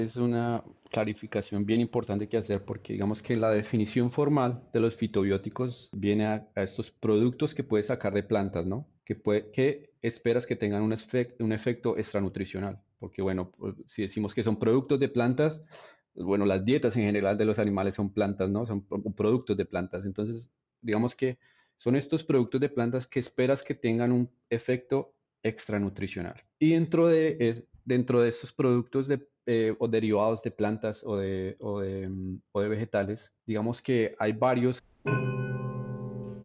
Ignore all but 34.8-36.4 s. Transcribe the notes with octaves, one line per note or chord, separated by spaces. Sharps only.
E1 C3 G4 C6 F#6 D#7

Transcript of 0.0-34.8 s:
una clarificación bien importante que hacer porque digamos que la definición formal de los fitobióticos viene a, estos productos que puedes sacar de plantas, ¿no? Que, esperas que tengan un, un efecto extranutricional. Porque bueno, pues, si decimos que son productos de plantas, bueno, las dietas en general de los animales son plantas, ¿no? Son productos de plantas. Entonces, digamos que son estos productos de plantas que esperas que tengan un efecto extranutricional. Y dentro de, es, dentro de estos productos eh, o derivados de plantas o de, o, de, mm, o de, vegetales, digamos que hay varios